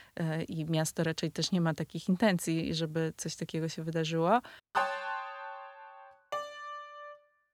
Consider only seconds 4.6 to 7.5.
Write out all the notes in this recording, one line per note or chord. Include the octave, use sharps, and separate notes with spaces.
C#5 G5 A5 C6 D#6 F#6
D5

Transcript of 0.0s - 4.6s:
y, i miasto raczej też nie ma takich intencji, żeby coś takiego się wydarzyło.